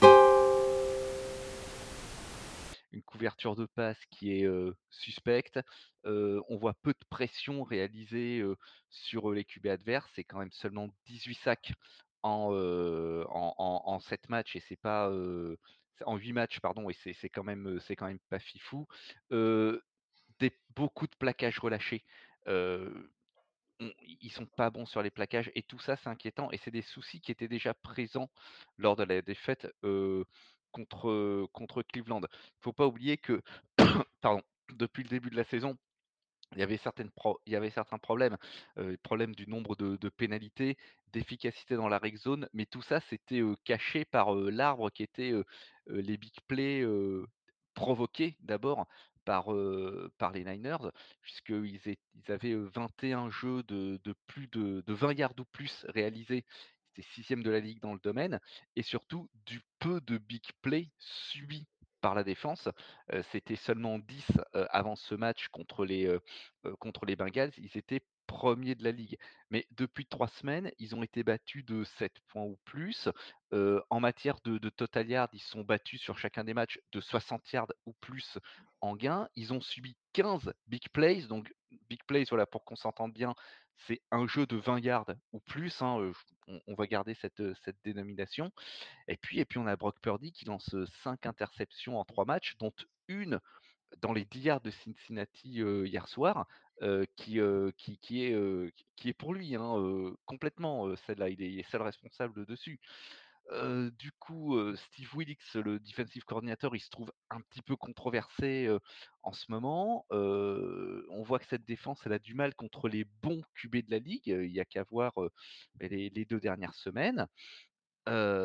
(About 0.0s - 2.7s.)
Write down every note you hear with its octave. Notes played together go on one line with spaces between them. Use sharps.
G4 C5 G#5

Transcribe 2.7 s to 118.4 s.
une couverture de passe qui est, suspecte, on voit peu de pression réalisée, sur, les QB adverses. C'est quand même seulement 18 sacs en, en en en 7 matchs et c'est pas, en 8 matchs pardon et c'est quand même, quand même pas fifou. Beaucoup de plaquages relâchés. Heu, on ils sont pas bons sur les plaquages et tout ça, c'est inquiétant et c'est des soucis qui étaient déjà présents lors de la défaite, contre, contre Cleveland. Il Faut pas oublier que, pardon, depuis le début de la saison, il y avait certaines il y avait certains problèmes, heu, problème du nombre de pénalités, d'efficacité dans la red zone, mais tout ça, c'était, caché par, l'arbre qui était, les big plays, provoqués d'abord par, par les Niners, puisqu'ils ils avaient, heu, 21 jeux de plus de de 20 yards ou plus réalisés. C'était 6 de la ligue dans le domaine et surtout du peu de big plays subis par la défense. C'était seulement 10, heu, avant ce match contre les, contre les Bengals. Ils étaient premiers de la ligue. Mais depuis 3 semaines, ils ont été battus de 7 points ou plus. En matière de de total yards, ils sont battus sur chacun des matchs de 60 yards ou plus en gain. Ils ont subi 15 big plays, donc big plays, voilà, pour qu'on s'entende bien, c'est un jeu de 20 yards ou plus, hein, on va garder cette, cette dénomination. Et puis et puis on a Brock Purdy qui lance, heu, 5 interceptions en 3 matchs, dont une dans les 10 yards de Cincinnati, hier soir, qui, qui est, qui est pour lui, hein, complètement, celle-là. Il est seul responsable dessus. du coup, Steve Wilkes, le defensive coordinator, il se trouve un petit peu controversé, en ce moment. on voit que cette défense, elle a du mal contre les bons QB de la ligue. Il y a qu'à voir, les les 2 dernières semaines.